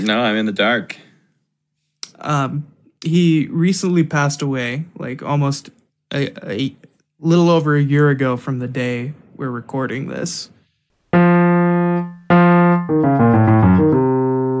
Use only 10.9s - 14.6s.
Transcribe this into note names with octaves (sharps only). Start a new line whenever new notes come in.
F3
F3
D#3
C#3
A#2
A2
A2
F#2
D#3
C3